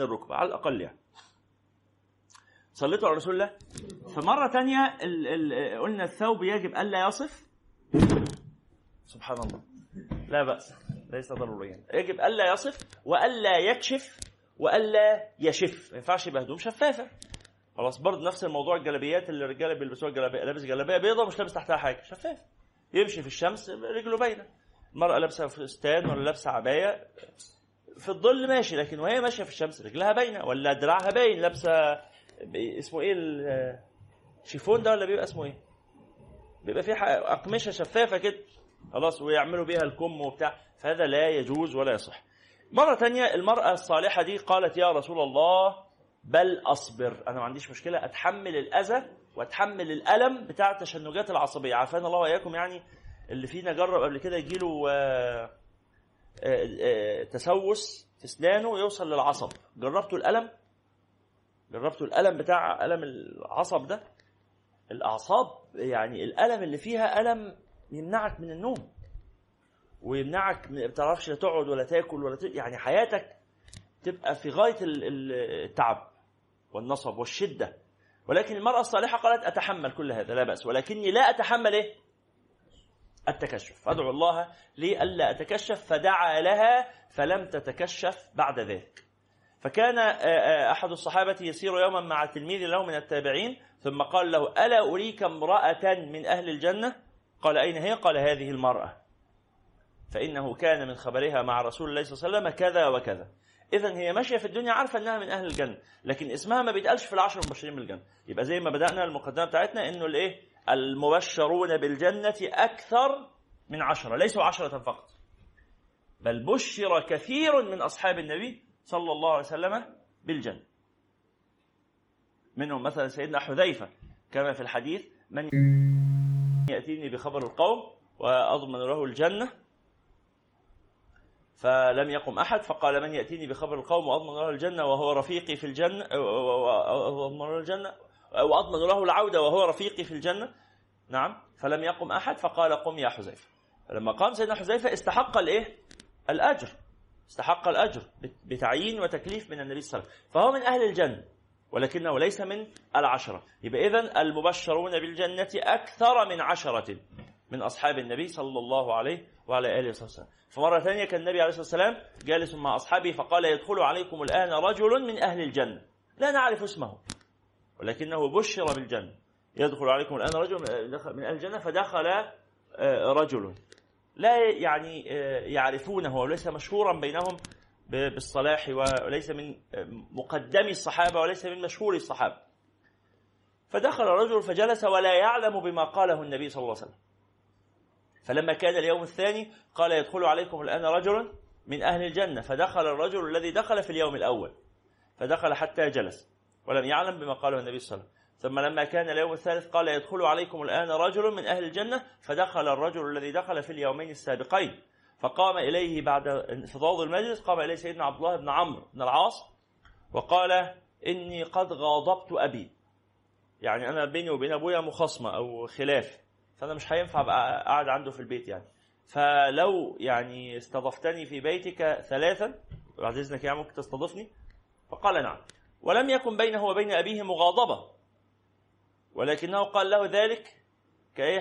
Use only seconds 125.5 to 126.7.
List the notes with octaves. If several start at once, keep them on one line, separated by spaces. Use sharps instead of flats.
C#3